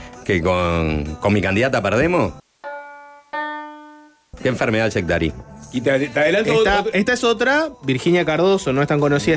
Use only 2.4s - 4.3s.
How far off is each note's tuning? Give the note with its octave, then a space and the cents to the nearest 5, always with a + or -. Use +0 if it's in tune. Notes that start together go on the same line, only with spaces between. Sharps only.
D4 -35
D4 +40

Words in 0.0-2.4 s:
que con, con mi candidata perdemos.